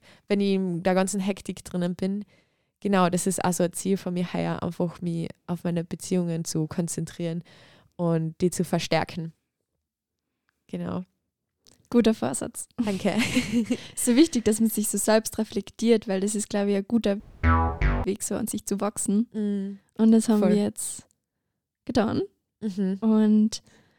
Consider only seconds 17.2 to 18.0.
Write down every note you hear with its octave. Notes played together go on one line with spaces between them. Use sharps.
E2
G1